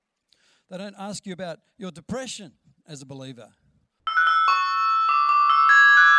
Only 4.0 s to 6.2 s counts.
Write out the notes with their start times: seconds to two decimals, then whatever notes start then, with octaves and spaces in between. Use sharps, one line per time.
4.07 E6
4.17 F#6
4.27 E6
4.48 C#6
5.09 D6
5.29 D6
5.50 E6
5.69 G#6
5.97 F#6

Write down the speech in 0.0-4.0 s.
they don't ask you about your depression as a believer